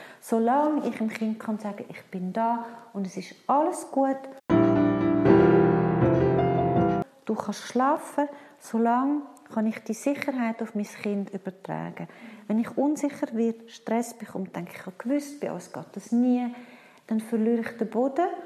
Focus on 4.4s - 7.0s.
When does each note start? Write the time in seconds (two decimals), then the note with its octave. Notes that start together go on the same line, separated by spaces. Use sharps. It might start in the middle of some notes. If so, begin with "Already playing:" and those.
4.50 A#1 A2 G3 E4
4.75 D4
5.01 E4
5.25 E1 E2 E3 G3 G4
5.39 F4
5.50 G4
6.01 F1 E2 C3 F3 E4
6.20 G4
6.38 F5
6.58 F5
6.76 E2 E3 G3 F5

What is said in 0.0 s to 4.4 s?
Solange ich dem Kind kann sagen, ich bin da und es ist alles gut,